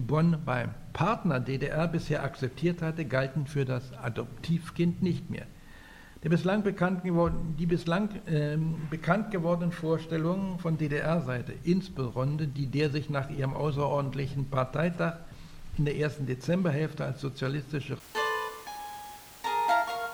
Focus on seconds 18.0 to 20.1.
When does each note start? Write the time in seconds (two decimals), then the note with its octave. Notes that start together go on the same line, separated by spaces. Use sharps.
18.15 A4 B4 C5 D5
18.67 G#5
19.44 G#4 A#4 A5 A#5
19.68 E4 F5 A5 A#5
19.87 A#4 F5 C#6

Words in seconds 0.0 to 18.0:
Bonn beim Partner DDR bisher akzeptiert hatte, galten für das Adoptivkind nicht mehr. Bislang geworden, die bislang äh, bekannt gewordenen Vorstellungen von DDR-Seite, insbesondere die der sich nach ihrem außerordentlichen Parteitag in der ersten Dezemberhälfte als Sozialistische